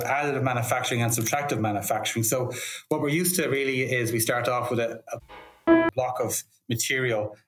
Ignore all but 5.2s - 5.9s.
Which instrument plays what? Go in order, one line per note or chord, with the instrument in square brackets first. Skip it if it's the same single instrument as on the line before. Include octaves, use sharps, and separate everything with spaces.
[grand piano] E4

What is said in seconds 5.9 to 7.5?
block of material